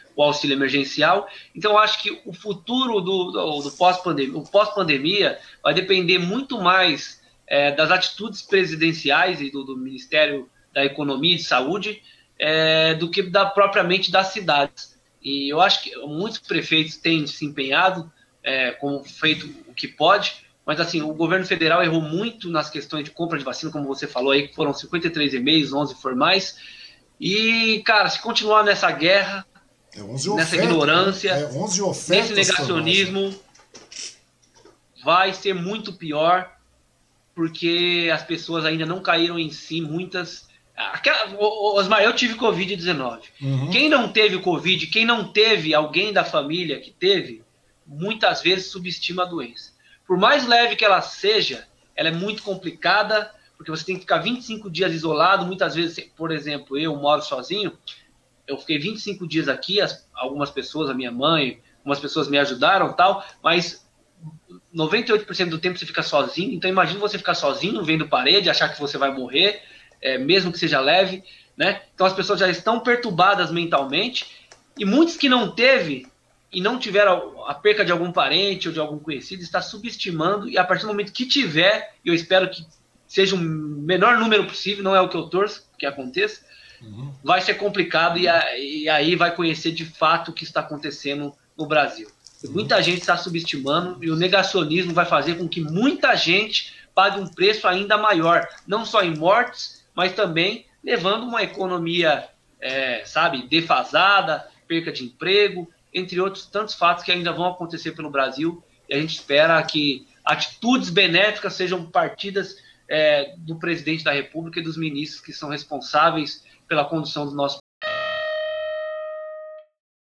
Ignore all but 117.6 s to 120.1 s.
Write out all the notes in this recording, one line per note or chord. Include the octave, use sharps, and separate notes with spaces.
D#5 E5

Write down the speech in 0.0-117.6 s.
o auxílio emergencial. Então, acho que o futuro do, do, do pós-pandemia, o pós-pandemia vai depender muito mais é, das atitudes presidenciais e do, do, Ministério da Economia e de Saúde é, do que da, propriamente das cidades. E eu acho que muitos prefeitos têm se empenhado, é, como feito o que pode, mas assim, o governo federal errou muito nas questões de compra de vacina, como você falou aí, que foram 53 e-mails, 11 formais. E, cara, se continuar nessa guerra, é nessa ofertas, ignorância, é nesse negacionismo, vai ser muito pior, porque as pessoas ainda não caíram em si, muitas. Aquela, Osmar, eu tive Covid-19. Uhum. Quem não teve Covid, quem não teve alguém da família que teve, muitas vezes subestima a doença. Por mais leve que ela seja, ela é muito complicada, porque você tem que ficar 25 dias isolado. Muitas vezes, por exemplo, eu moro sozinho, eu fiquei 25 dias aqui, as, algumas pessoas, a minha mãe, algumas pessoas me ajudaram tal, mas 98% do tempo você fica sozinho, então imagina você ficar sozinho, vendo parede, achar que você vai morrer, é, mesmo que seja leve, né? Então as pessoas já estão perturbadas mentalmente, e muitos que não teve e não tiveram a perca de algum parente ou de algum conhecido, está subestimando, e a partir do momento que tiver, eu espero que seja o menor número possível, não é o que eu torço, que aconteça, uhum. vai ser complicado e, a, e, aí vai conhecer de fato o que está acontecendo no Brasil. Uhum. Muita gente está subestimando e o negacionismo vai fazer com que muita gente pague um preço ainda maior, não só em mortes, mas também levando uma economia, é, sabe, defasada, perca de emprego, entre outros tantos fatos que ainda vão acontecer pelo Brasil. E a gente espera que atitudes benéficas sejam partidas é, do presidente da República e dos ministros que são responsáveis pela condução do nosso